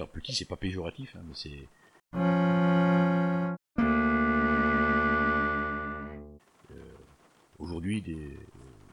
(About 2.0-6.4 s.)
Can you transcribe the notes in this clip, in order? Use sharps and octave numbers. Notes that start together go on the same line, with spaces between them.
F3 C#4
D2 A#3 D4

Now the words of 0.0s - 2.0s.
Alors petit, c'est pas péjoratif, hein, mais c'est